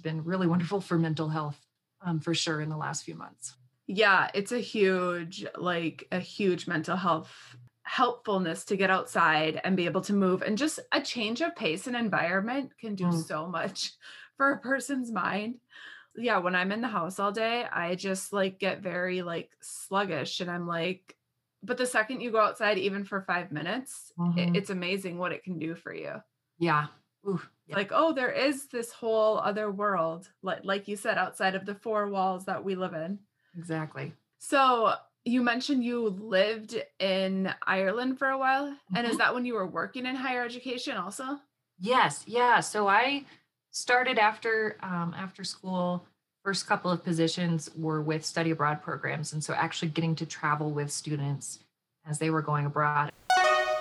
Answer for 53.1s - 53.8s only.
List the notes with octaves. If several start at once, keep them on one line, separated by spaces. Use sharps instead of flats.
F#5
F#4
D#5